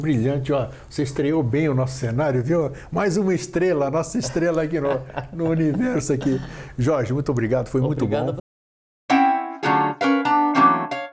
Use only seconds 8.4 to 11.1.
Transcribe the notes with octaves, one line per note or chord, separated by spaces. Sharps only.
C4 C#4 E4 E5 F#5 G5
D3 F#3 A3 C#4 F4 G#4
C#4 A#4 B4 F5
B3 D4 A#5
E3 F#3 A3 A#3 C4 C#4
C#5 F5